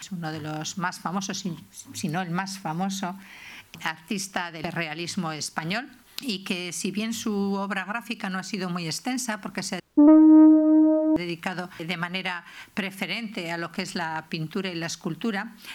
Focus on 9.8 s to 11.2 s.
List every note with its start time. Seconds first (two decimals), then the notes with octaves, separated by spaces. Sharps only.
9.97 D4
10.07 D#4